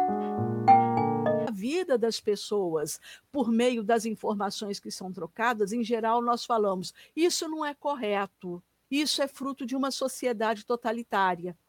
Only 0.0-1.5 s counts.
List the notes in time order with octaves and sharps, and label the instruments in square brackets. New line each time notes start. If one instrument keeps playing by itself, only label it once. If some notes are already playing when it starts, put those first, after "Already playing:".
Already playing: [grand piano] D4 F#4 [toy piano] F#5
[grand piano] G#3
A#2
[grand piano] A#3 [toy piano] G5
[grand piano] D3 [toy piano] G#5
[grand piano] A3 [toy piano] D#5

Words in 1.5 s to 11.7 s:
a vida das pessoas por meio das informações que são trocadas, em geral nós falamos: isso não é correto, isso é fruto de uma sociedade totalitária.